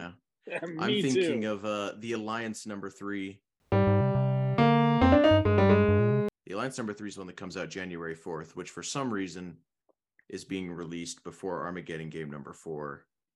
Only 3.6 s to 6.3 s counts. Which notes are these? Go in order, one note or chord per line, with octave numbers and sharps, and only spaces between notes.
G#2 G3
G#2
C3
C3
D3 A#3
F2 C4
D4
D#4
G2
G2 G#3
G3
G#3
G2
A#2
C3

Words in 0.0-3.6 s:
now. Me I'm thinking too. of uh the Alliance number three.